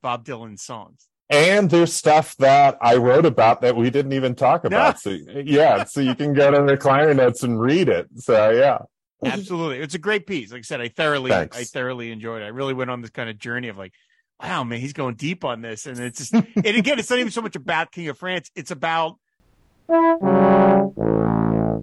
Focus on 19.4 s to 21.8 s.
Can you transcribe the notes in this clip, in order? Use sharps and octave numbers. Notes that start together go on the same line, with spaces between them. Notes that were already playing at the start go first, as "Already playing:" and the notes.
E4
C#3 F#3 G3
A1